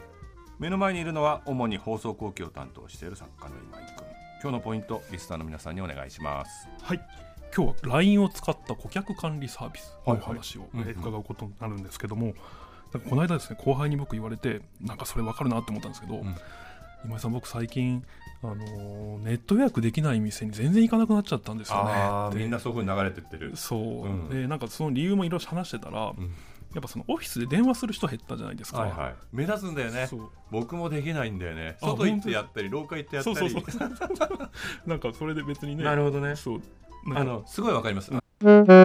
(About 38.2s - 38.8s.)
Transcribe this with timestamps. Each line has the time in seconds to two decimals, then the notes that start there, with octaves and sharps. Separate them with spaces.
38.44 G#3
38.68 F#3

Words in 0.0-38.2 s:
目の前にいるのは主に放送後期を担当している作家の今井君。今日のポイントリスナーの皆さんにお願いします。はい。今日は LINE を使った顧客管理サービスの話を伺うことになるんですけども、この間ですね後輩に僕言われてなんかそれ分かるなって思ったんですけど、ん。今井さん僕最近、あのーネット予約できない店に全然行かなくなっちゃったんですよね。みんなそういう風に流れてってる。そう、うん。でなんかその理由もいろいろ話してたら、やっぱそのオフィスで電話する人減ったじゃないですか、はいはい。目立つんだよね。僕もできないんだよね。あ外行ってやったり廊下行ってやったり。そうそうそう。なんかそれで別にね。なるほどね。そうあのすごいわかります、うん。